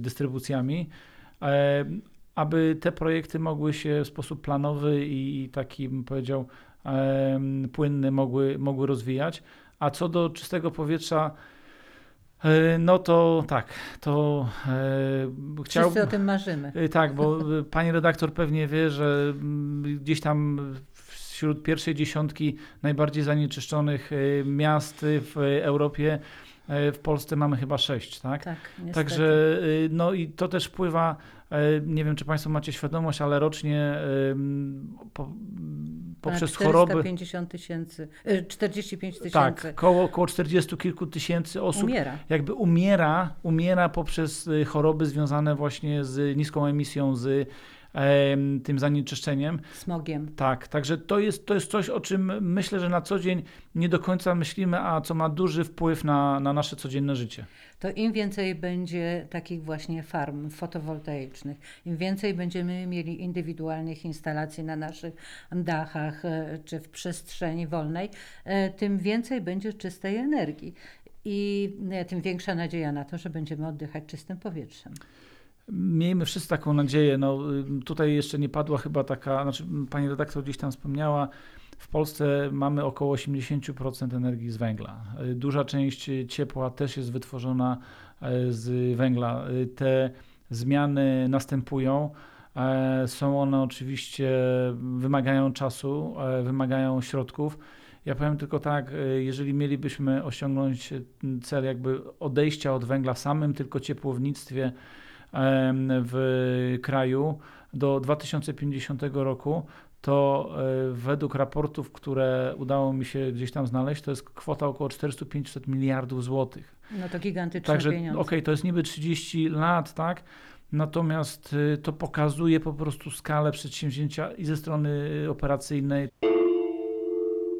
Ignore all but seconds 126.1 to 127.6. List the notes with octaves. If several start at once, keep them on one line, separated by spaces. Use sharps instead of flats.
E4 F4 A4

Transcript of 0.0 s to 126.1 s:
dystrybucjami, e, aby te projekty mogły się w sposób planowy i taki, bym powiedział, płynny mogły, mogły rozwijać. A co do czystego powietrza, e, no to tak, to e, chciałbym. Wszyscy o tym marzymy. Tak, bo pani redaktor pewnie wie, że mm, gdzieś tam wśród pierwszej dziesiątki najbardziej zanieczyszczonych y, miast w Europie y, w Polsce mamy chyba sześć, tak? Tak, niestety. Także y, no i to też wpływa, nie wiem czy Państwo macie świadomość, ale rocznie po, poprzez Ponad choroby. 450 tysięcy, y, 45 tysięcy Tak, koło, około 40 kilku tysięcy osób umiera. jakby umiera, umiera poprzez choroby związane właśnie z niską emisją, z tym zanieczyszczeniem. Smogiem. Tak, także to jest, to jest coś, o czym myślę, że na co dzień nie do końca myślimy, a co ma duży wpływ na, na nasze codzienne życie. To im więcej będzie takich właśnie farm fotowoltaicznych, im więcej będziemy mieli indywidualnych instalacji na naszych dachach e, czy w przestrzeni wolnej, e, tym więcej będzie czystej energii. I e, tym większa nadzieja na to, że będziemy oddychać czystym powietrzem. Miejmy wszyscy taką nadzieję. No, y, tutaj jeszcze nie padła chyba taka, znaczy pani redaktor gdzieś tam wspomniała, w Polsce mamy około 80% energii z węgla. Y, Duża część ciepła też jest wytworzona y, z węgla. Te zmiany następują. E, Są one oczywiście, wymagają czasu, e, wymagają środków. Ja powiem tylko tak, e, jeżeli mielibyśmy osiągnąć cel jakby odejścia od węgla w samym tylko ciepłownictwie w kraju do 2050 roku, to e, według raportów, które udało mi się gdzieś tam znaleźć, to jest kwota około 400-500 miliardów złotych. No to gigantyczne Także okej, pieniądze. to jest niby 30 lat, tak? Natomiast y, to pokazuje po prostu skalę przedsięwzięcia i ze strony operacyjnej,